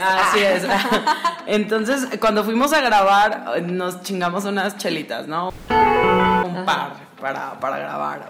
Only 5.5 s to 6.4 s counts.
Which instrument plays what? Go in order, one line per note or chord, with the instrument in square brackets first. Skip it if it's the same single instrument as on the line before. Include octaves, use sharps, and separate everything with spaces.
[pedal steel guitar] B3 [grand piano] A4
[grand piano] G#4
[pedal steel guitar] F#4
[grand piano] B4
[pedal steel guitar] F#3 [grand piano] A4
[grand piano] A4
[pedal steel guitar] B4
[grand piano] A4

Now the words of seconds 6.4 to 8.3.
Un par para, para grabar.